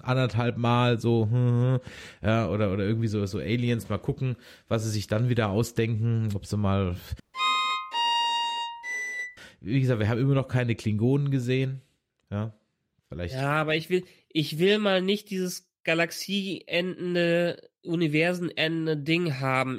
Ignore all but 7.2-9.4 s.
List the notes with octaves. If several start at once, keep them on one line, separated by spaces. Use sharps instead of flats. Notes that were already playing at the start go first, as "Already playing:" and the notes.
C6 D#6
A#5
B6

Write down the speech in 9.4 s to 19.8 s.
wie gesagt, wir haben immer noch keine Klingonen gesehen, ja. Vielleicht. Ja, aber ich will ich will mal nicht dieses Galaxieendende, Universenende Ding haben.